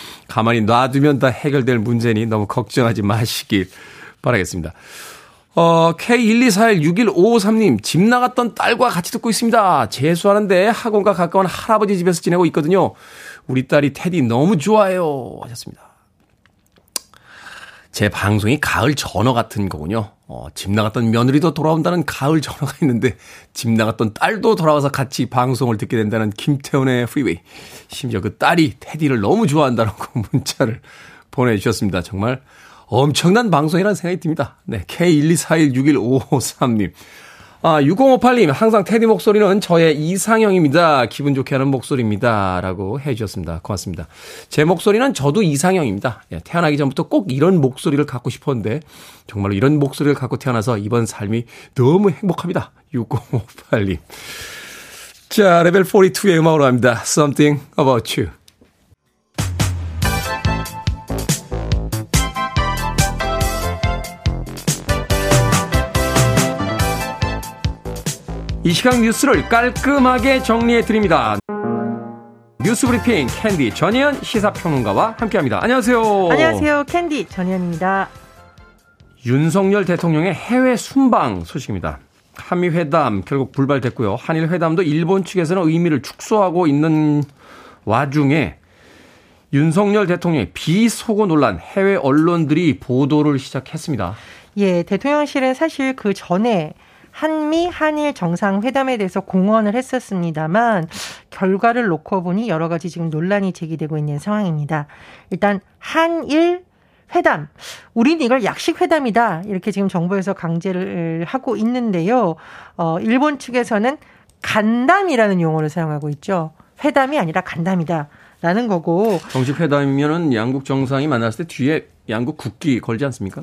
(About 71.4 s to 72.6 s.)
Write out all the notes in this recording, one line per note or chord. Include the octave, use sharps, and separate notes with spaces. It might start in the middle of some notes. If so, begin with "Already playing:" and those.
G#3
A#2
A#2